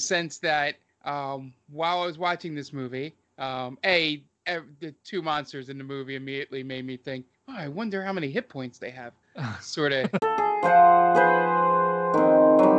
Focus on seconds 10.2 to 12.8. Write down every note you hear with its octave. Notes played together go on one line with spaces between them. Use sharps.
A4
G#4
F3 F4 C5 F#5
G#4 B4 C5
D#3 C4
F#3 G3